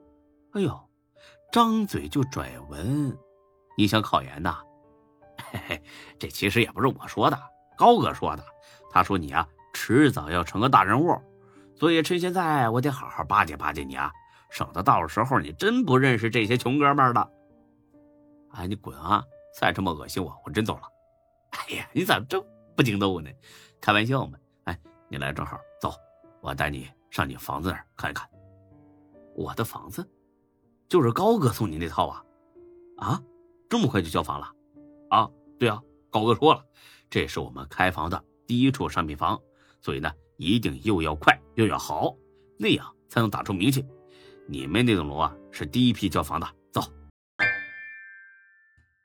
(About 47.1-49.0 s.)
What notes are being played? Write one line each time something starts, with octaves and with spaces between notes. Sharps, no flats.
G6 A6 C7 D7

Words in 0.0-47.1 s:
哎呦，张嘴就拽文，你想考研呐？嘿嘿，这其实也不是我说的。高哥说的，他说你啊，迟早要成个大人物，所以趁现在我得好好巴结巴结你啊，省得到时候你真不认识这些穷哥们了。哎，你滚啊！再这么恶心我，我真走了。哎呀，你咋这不经逗呢？开玩笑嘛。哎，你来正好，走，我带你上你房子那儿看一看。我的房子，就是高哥送你那套啊？啊，这么快就交房了？啊，对啊，高哥说了。这是我们开房的第一处商品房，所以呢，一定又要快又要好，那样才能打出名气。你们那栋楼啊，是第一批交房的，走，